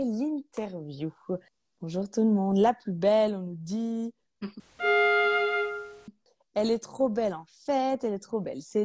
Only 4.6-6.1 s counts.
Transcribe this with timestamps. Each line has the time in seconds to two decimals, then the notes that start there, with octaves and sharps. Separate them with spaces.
4.81 G#4 F5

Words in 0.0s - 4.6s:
l'interview. Bonjour tout le monde, la plus belle, on nous dit.